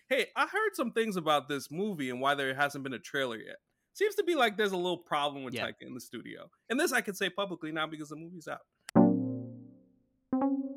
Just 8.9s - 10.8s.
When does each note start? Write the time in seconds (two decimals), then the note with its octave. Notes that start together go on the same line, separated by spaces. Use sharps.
8.96 A#2 F#3 A#3 C4 D4
10.33 C4
10.41 C#4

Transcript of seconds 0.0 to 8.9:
"Hey, I heard some things about this movie and why there hasn't been a trailer yet." Seems to be like there's a little problem with Yeah. Taika in the studio, and this I can say publicly now because the movie's out.